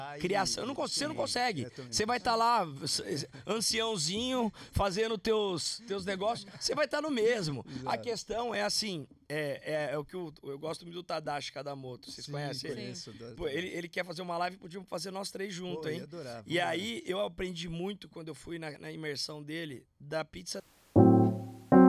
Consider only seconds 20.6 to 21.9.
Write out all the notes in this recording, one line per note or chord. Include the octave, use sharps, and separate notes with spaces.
A2 F#3 C4
F#3 C4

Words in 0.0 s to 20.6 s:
Criação. E... Não você não consegue. Você vai estar tá lá, anciãozinho, fazendo teus, teus negócios. Você vai estar tá no mesmo. Exato. A questão é assim: é, é, é, o que eu, eu gosto muito do Tadashi Kadamoto. Vocês Sim, conhecem ele? Pô, ele? Ele quer fazer uma live, podíamos fazer nós três juntos, hein? Adorar, e aí eu aprendi muito quando eu fui na, na imersão dele da pizza